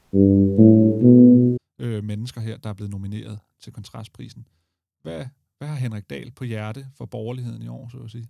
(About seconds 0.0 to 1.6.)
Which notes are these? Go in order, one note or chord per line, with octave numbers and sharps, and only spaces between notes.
G2
A2
B2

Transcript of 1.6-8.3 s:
øh, mennesker her, der er blevet nomineret til kontrastprisen. Hvad, hvad har Henrik Dahl på hjerte for borgerligheden i år, så at sige?